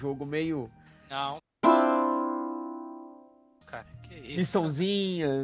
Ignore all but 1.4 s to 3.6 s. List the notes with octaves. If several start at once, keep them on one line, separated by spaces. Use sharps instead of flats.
C4 D4 E4 F4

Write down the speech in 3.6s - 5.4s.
cara, que isso. missãozinha,